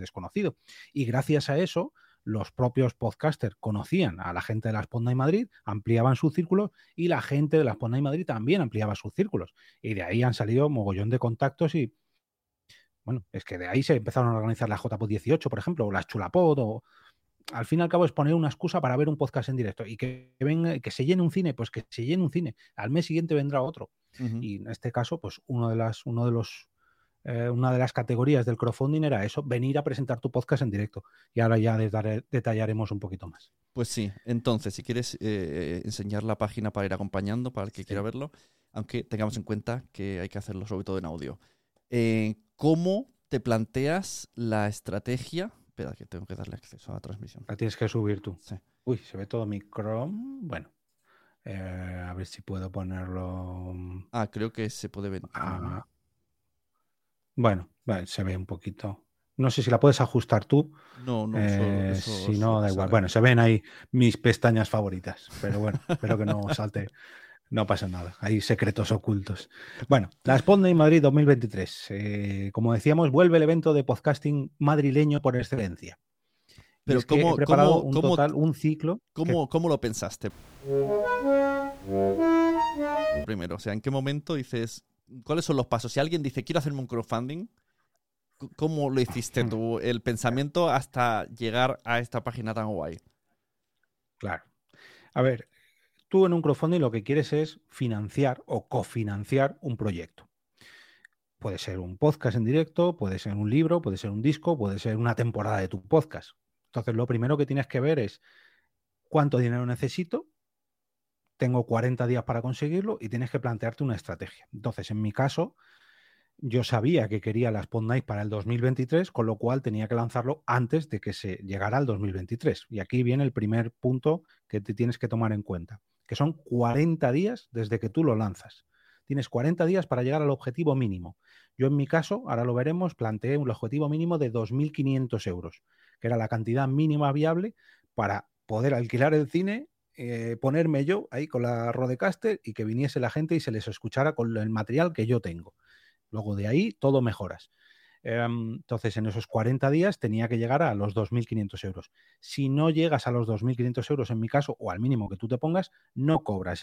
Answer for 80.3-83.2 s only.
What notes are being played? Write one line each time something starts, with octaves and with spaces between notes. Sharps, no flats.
C#3
G#3
B4
C#4
G2
E4
A#5
D4
D#5
D2